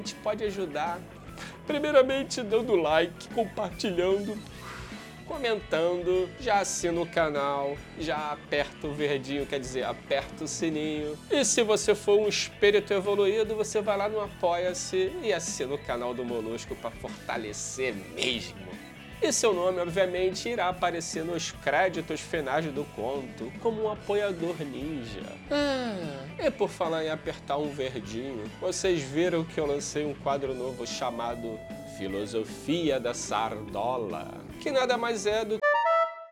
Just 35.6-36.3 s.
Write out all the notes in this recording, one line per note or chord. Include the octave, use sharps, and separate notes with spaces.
D5
A#5
E5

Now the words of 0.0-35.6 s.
gente pode ajudar? Primeiramente, dando like, compartilhando comentando, já assina o canal, já aperta o verdinho, quer dizer, aperta o sininho. E se você for um espírito evoluído, você vai lá no Apoia-se e assina o canal do Molusco para fortalecer mesmo. E seu nome, obviamente, irá aparecer nos créditos finais do conto como um apoiador ninja. Ah, e por falar em apertar um verdinho, vocês viram que eu lancei um quadro novo chamado Filosofia da Sardola, que nada mais é do